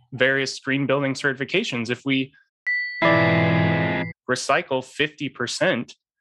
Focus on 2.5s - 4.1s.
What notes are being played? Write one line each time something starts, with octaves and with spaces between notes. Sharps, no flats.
B6
F2 G#2 B2 E3 G#3 E4 D5 C7